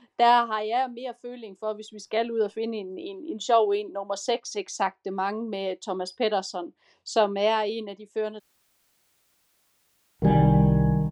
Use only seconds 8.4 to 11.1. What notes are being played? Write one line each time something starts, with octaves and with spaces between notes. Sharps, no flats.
C2 D#3 G3 G#5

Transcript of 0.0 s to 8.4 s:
der har jeg mere føling for, hvis vi skal ud og finde en, en, en sjov en, nummer 6 eksakte mange med Thomas Pettersson, som er en af de førende